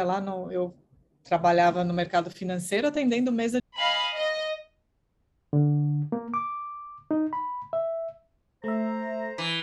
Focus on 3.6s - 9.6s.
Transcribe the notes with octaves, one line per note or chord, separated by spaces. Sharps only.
D#5 F5 G#5 B5
D#5 A#6
D3
A#3
D6
D#4
B5
E5
A3 C5 E5 A#5
E3